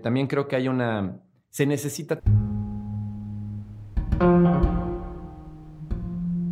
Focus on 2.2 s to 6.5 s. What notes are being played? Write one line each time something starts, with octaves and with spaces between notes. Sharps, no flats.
G#2
D#3
D#3
F3
D#3
C#3
D#3
F3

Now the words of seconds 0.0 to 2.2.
también creo que hay una... Se necesita